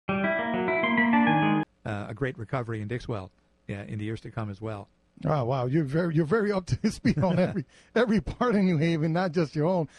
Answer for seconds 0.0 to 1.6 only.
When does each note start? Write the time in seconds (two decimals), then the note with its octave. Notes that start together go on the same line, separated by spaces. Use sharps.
0.09 G3
0.24 E4
0.39 A#3
0.54 F#3
0.68 E4
0.83 A#3 C6
0.97 A#3 B5
1.13 D4 A5
1.27 D#3 G#5
1.42 G#3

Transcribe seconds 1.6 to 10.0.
uh, a great recovery in Dixwell in the years to come as well. Oh wow, you're very you're very up to speed on every every part of New Haven, not just your own.